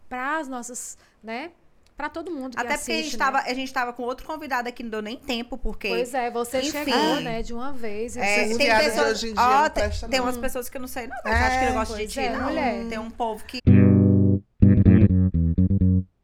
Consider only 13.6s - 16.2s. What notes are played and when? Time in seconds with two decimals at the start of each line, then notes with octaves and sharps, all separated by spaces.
13.67 G2 B2
14.62 G2 B2
14.77 G2
14.85 F#2 A2
15.01 G2
15.09 F#2
15.34 E2
15.58 F#2
15.70 G2
15.81 F#2